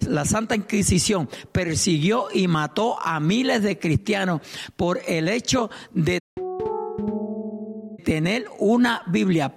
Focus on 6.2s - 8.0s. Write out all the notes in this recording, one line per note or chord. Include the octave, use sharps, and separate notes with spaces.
F#4
A4
G#4
G#3
A3